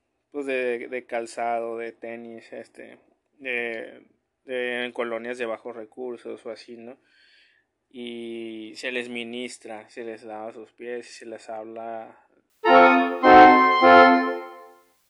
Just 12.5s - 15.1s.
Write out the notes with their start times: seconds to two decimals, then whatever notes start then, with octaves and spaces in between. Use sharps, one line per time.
12.65 C4 F4 A4 A#5
12.75 C#6
12.84 D#6
13.23 C4 D#4 F#4 A4 C6
13.82 C4 F4 A4